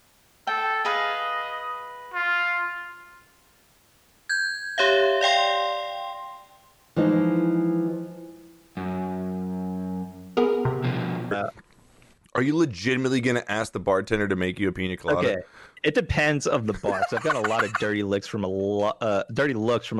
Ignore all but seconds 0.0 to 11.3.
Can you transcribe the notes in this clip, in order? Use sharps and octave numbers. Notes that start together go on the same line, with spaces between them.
A4 G5
G#4 B4 D#5 F5
F4
G6 G#6
G4 C#5 E5 F5
D5 F5 G5 C6
E3 F3 G#3 D#4
F#2
B3 G#4 A#4
C3
B2 F3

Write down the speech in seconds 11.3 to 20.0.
Yeah. Are you legitimately going to ask the bartender to make you a pina colada? Okay. It depends of the bar. 'cause I've got a lot of dirty licks from a lot, uh, dirty looks from